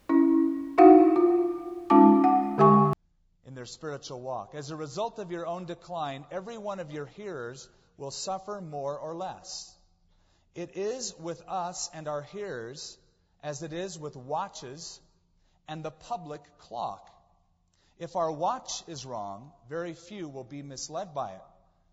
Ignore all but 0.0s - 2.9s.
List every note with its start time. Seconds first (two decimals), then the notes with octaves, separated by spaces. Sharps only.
0.09 C#4 E4
0.78 D#4 E4 F#4 F5 F#5
1.16 F4
1.90 G#3 C#4 D#4 F4 A5 D6
2.24 F#5
2.58 D3 G#3 G4 E5 G#5 C#6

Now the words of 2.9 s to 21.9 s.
in their spiritual walk. As a result of your own decline, every one of your hearers will suffer more or less. It is with us and our hearers as it is with watches and the public clock. If our watch is wrong, very few will be misled by it,